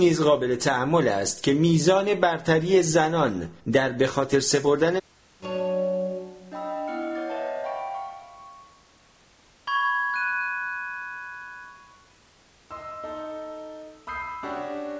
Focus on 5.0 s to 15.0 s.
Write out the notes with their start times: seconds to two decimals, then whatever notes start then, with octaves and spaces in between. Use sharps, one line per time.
5.42 F#3 C#4 D4 C#5
6.52 D4 D#5 G5 B5 E6
6.88 B3 E4 D#5 F#5 F6 C#7
7.15 C#5 F#5 D6 A6
7.30 B4 C#5 D#5 E5 F#5 A5
7.64 F5 G5 B5 C#6 D7
7.94 F5 C#6
9.67 B5 C#6 G#6
10.14 F#6 D#7
12.71 D#5 C6 E6
13.04 D#4 A4
14.07 B5 D#6 E6 G6 C7
14.43 C#4 D4 F#4 G4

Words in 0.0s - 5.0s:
نیز قابل تعمل است که میزان برتری زنان در به خاطر سپردن